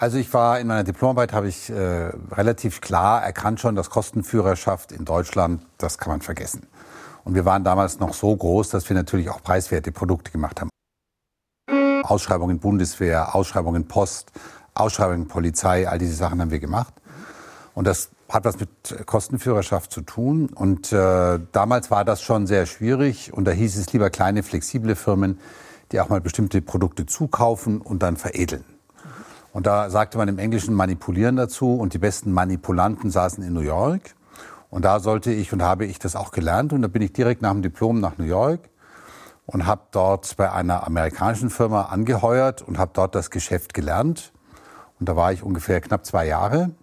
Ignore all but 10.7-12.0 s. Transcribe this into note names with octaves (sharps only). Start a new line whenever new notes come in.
C#4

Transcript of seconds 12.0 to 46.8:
Ausschreibungen Bundeswehr, Ausschreibungen Post, Ausschreibungen Polizei, all diese Sachen haben wir gemacht. Und das hat was mit Kostenführerschaft zu tun. Und äh, damals war das schon sehr schwierig. Und da hieß es lieber kleine, flexible Firmen, die auch mal bestimmte Produkte zukaufen und dann veredeln. Und da sagte man im Englischen manipulieren dazu. Und die besten Manipulanten saßen in New York. Und da sollte ich und habe ich das auch gelernt. Und da bin ich direkt nach dem Diplom nach New York und habe dort bei einer amerikanischen Firma angeheuert und habe dort das Geschäft gelernt. Und da war ich ungefähr knapp zwei Jahre.